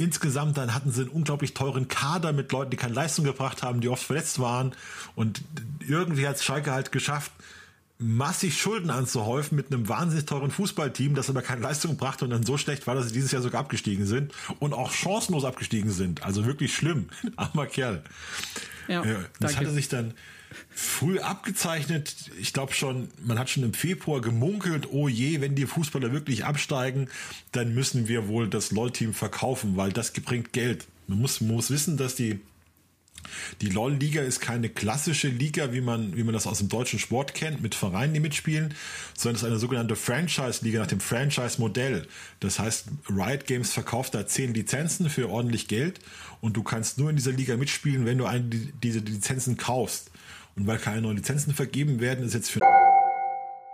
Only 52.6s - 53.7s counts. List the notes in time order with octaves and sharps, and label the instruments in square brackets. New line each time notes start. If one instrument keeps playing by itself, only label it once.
[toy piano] C5 F#5 G5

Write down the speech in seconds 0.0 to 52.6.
insgesamt, dann hatten sie einen unglaublich teuren Kader mit Leuten, die keine Leistung gebracht haben, die oft verletzt waren. Und irgendwie hat Schalke halt geschafft, massig Schulden anzuhäufen mit einem wahnsinnig teuren Fußballteam, das aber keine Leistung brachte und dann so schlecht war, dass sie dieses Jahr sogar abgestiegen sind und auch chancenlos abgestiegen sind. Also wirklich schlimm. Armer Kerl. Ja, äh, das danke. hatte sich dann früh abgezeichnet. Ich glaube schon, man hat schon im Februar gemunkelt, oh je, wenn die Fußballer wirklich absteigen, dann müssen wir wohl das LOL-Team verkaufen, weil das bringt Geld. Man muss, man muss wissen, dass die die LOL-Liga ist keine klassische Liga, wie man, wie man das aus dem deutschen Sport kennt, mit Vereinen, die mitspielen, sondern es ist eine sogenannte Franchise-Liga nach dem Franchise-Modell. Das heißt, Riot Games verkauft da zehn Lizenzen für ordentlich Geld und du kannst nur in dieser Liga mitspielen, wenn du eine, diese Lizenzen kaufst. Und weil keine neuen Lizenzen vergeben werden, ist jetzt für